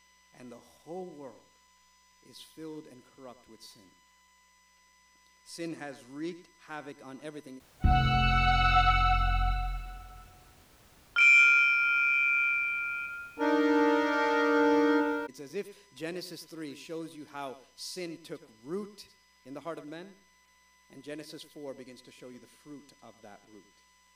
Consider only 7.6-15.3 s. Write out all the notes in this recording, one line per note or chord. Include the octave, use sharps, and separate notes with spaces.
F1 F#5 E6
F6 D7 D#7
D4 D#4 A#4